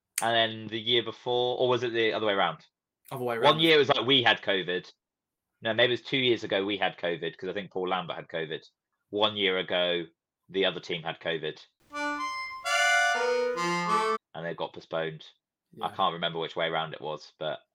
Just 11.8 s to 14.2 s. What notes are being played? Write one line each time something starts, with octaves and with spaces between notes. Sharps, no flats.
D4
C6
D5 F5 F#5
B3 A#4
F3 C5
A3 A4 D6